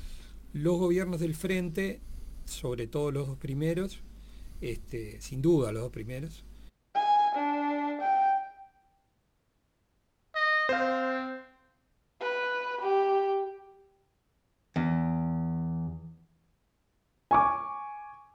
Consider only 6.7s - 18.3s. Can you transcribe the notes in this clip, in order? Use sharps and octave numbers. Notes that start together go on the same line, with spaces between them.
G#5
D4
G5
D#5
C4 C5 F5
B4
G4
E2
G#5 C#6 D6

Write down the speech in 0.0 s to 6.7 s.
Los gobiernos del frente, sobre todo los dos primeros, este, sin duda los dos primeros,